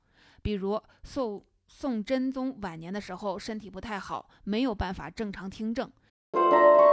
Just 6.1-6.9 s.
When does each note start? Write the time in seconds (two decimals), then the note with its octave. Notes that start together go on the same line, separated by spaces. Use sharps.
6.34 A3 F4 C5 F#5
6.51 D4 E5 A#5
6.75 E5 C#6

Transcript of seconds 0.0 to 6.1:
比如宋宋真宗晚年的时候，身体不太好，没有办法正常听政。